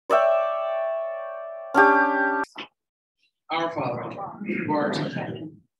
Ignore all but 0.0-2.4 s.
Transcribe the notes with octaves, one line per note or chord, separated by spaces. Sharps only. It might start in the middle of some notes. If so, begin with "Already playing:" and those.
C#5 D5 E5 G5
C#4 D4 G4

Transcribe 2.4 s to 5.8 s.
Our Father, who art in heaven,